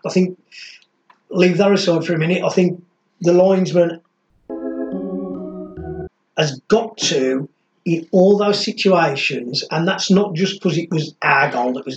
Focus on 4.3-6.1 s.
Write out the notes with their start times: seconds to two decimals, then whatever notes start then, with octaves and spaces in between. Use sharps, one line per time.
4.50 C4 E4 G#4
4.92 F#3 G3 C#4
5.34 F#3 D#4
5.77 D#2 E3 F#4